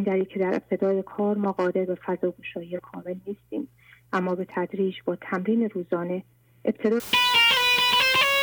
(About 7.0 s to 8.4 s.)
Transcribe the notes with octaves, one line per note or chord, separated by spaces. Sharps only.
B4
A#4
C5
B4
B4
B4
C5
C5
C#5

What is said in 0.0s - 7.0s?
دلیل که در ابتدای کار ما قادر به فضاگشایی کامل نیستیم اما به تدریج با تمرین روزانه ابتدا